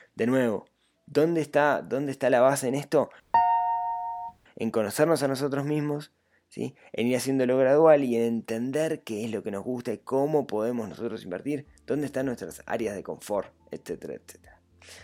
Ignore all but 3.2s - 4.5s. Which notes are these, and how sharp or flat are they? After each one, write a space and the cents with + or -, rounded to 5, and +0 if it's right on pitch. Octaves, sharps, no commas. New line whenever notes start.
F#5 -45 A#5 -20